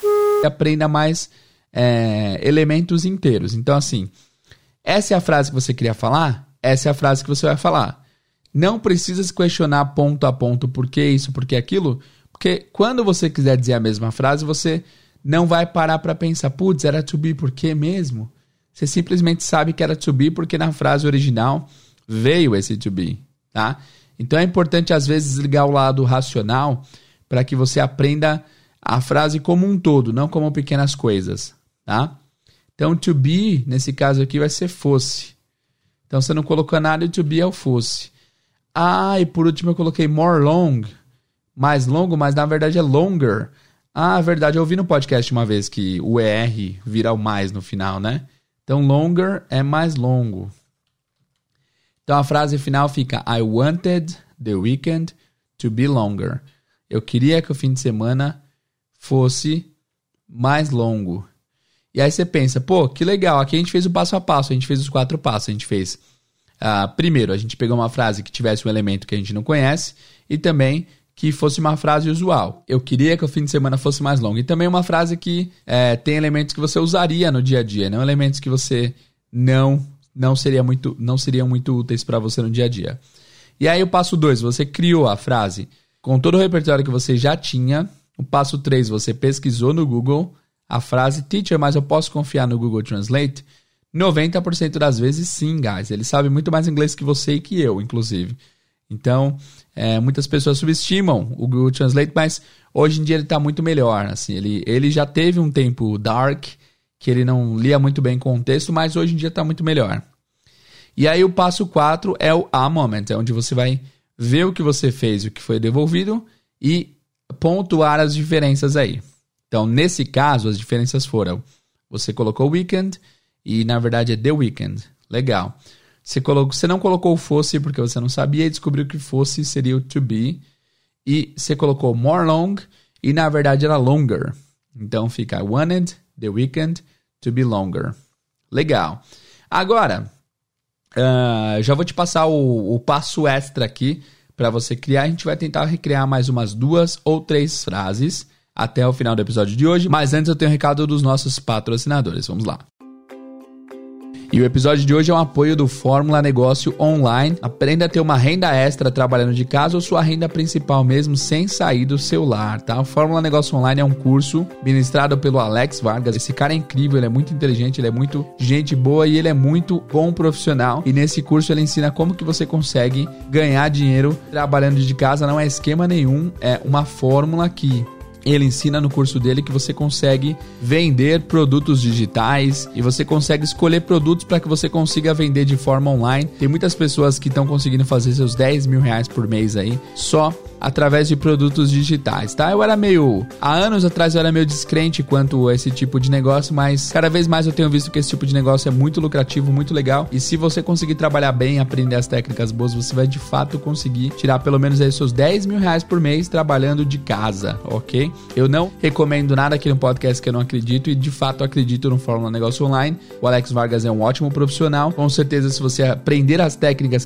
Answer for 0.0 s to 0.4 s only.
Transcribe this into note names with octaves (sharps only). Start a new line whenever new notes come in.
G#4